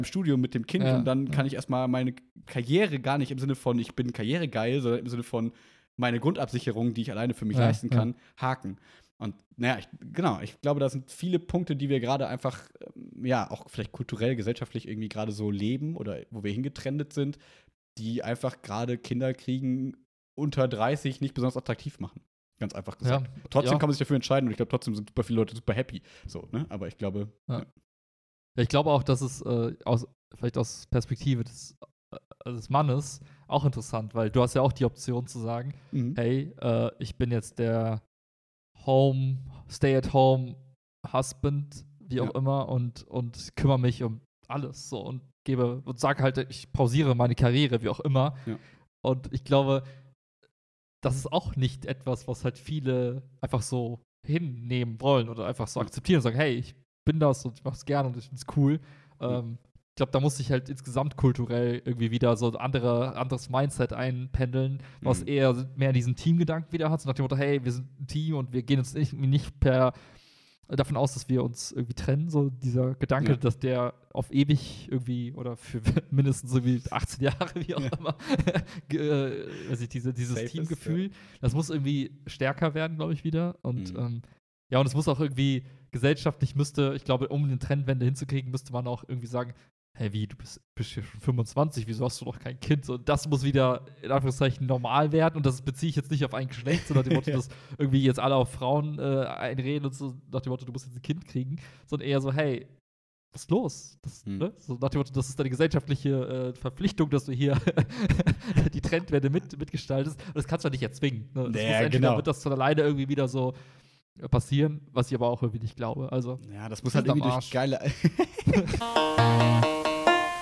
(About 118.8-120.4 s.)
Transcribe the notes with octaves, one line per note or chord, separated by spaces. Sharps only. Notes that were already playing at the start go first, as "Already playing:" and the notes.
Already playing: A#3
D#3
A#2 A#3
D#3
D#3
D#3
F4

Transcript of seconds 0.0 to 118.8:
im Studium mit dem Kind Ja, und dann kann ich erstmal meine Karriere gar nicht im Sinne von, ich bin karrieregeil, sondern im Sinne von meine Grundabsicherung, die ich alleine für mich Ja, leisten kann, haken. Und naja, ich, genau, ich glaube, da sind viele Punkte, die wir gerade einfach, ähm, ja, auch vielleicht kulturell, gesellschaftlich irgendwie gerade so leben oder wo wir hingetrendet sind, die einfach gerade Kinder kriegen unter 30 nicht besonders attraktiv machen. Ganz einfach gesagt. Ja, Trotzdem ja. kann man sich dafür entscheiden und ich glaube, trotzdem sind super viele Leute super happy. So, ne? Aber ich glaube, Ja, ich glaube auch, dass es äh, aus, vielleicht aus Perspektive des, äh, des Mannes auch interessant, weil du hast ja auch die Option zu sagen, mhm. hey, äh, ich bin jetzt der Home, Stay-at-Home Husband, wie auch Ja. immer, und, und kümmere mich um alles so und gebe und sage halt, ich pausiere meine Karriere, wie auch immer. Ja. Und ich glaube, das ist auch nicht etwas, was halt viele einfach so hinnehmen wollen oder einfach so akzeptieren und sagen, hey, ich bin das und ich mach's gerne und ich find's cool. Ähm, glaube, da muss sich halt insgesamt kulturell irgendwie wieder so ein andere, anderes Mindset einpendeln, was Mhm. eher mehr diesen Teamgedanken wieder hat, so nach dem Motto, hey, wir sind ein Team und wir gehen uns nicht, nicht per davon aus, dass wir uns irgendwie trennen, so dieser Gedanke, Ja. dass der auf ewig irgendwie oder für mindestens so wie 18 Jahre, wie auch Ja. immer, ich, diese, dieses Safe ist, Teamgefühl, das muss irgendwie stärker werden, glaube ich, wieder. Und Mhm. ähm, ja, und es muss auch irgendwie gesellschaftlich müsste, ich glaube, um eine Trendwende hinzukriegen, müsste man auch irgendwie sagen, hey, wie, du bist, bist ja schon 25, wieso hast du noch kein Kind? So, und das muss wieder, in Anführungszeichen, normal werden. Und das beziehe ich jetzt nicht auf ein Geschlecht, sondern dem Motto, dass irgendwie jetzt alle auf Frauen äh, einreden und so nach dem Motto, du musst jetzt ein Kind kriegen, sondern eher so, hey, was ist los? Das, Hm. ne? So nach dem Motto, das ist deine gesellschaftliche äh, Verpflichtung, dass du hier die Trendwende mit, mitgestaltest. Und das kannst du ja nicht erzwingen. Ne? Das Ja, muss entweder genau. wird das von alleine irgendwie wieder so äh, passieren, was ich aber auch irgendwie nicht glaube. Also, Ja, das muss halt irgendwie durch geile.